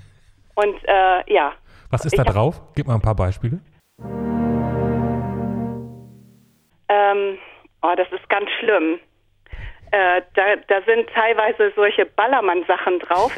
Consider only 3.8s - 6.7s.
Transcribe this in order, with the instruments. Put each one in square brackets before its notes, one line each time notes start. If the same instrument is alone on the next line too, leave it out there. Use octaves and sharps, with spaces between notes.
[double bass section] D#2 B2 G3 A#3